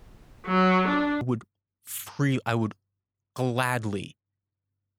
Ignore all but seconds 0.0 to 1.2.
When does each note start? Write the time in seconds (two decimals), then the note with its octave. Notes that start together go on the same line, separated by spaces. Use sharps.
0.46 F#3
0.88 D4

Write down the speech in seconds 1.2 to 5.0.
would free I would gladly